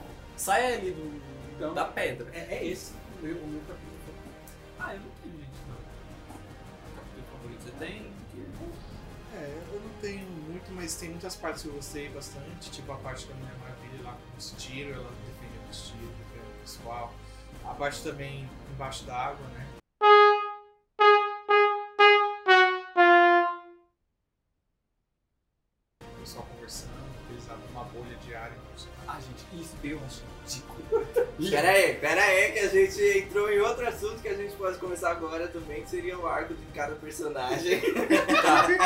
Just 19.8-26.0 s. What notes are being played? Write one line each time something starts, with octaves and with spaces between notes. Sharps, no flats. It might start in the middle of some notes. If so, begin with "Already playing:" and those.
G#4
G#4
G#4
G#4
F#4
F4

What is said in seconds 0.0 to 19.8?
Sai ali do, Então, da pedra. É, é esse o meu, o meu capítulo. Mas tem muitas partes que eu gostei bastante, tipo a parte da Mulher Maravilha lá com os tiros, ela defendendo os tiros, defendendo o pessoal. A parte também embaixo da água, né?